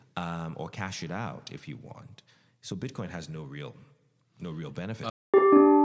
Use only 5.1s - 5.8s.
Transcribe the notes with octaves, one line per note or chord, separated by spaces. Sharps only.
G4
D4